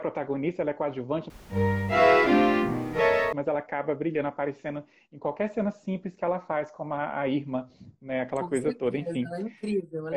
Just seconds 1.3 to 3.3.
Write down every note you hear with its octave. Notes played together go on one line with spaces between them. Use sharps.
G2 A#4
E4 F#4 G#4 B4 E5 F5
A3 C4 D4 F4 G4
B2 D#3
A4 A#4 C#5 D#5 E5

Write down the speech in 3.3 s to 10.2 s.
mas ela acaba brilhando, aparecendo em qualquer cena simples que ela faz, como a, a Irma, né? Aquela Com coisa certeza, toda, enfim. Ela é incrível, ela